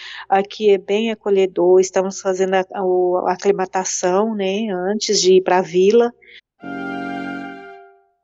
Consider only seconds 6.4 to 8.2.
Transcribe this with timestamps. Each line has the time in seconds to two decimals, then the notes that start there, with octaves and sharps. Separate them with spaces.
6.63 F#1 G4 F5 G5